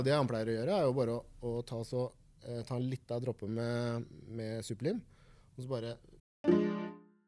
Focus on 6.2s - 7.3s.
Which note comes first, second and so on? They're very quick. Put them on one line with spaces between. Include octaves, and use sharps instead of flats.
D4 F3 G#3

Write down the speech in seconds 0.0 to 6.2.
Og det han pleier å gjøre, er jo bare å, å ta, så, eh, ta en liten dråpe med, med superlim, og så bare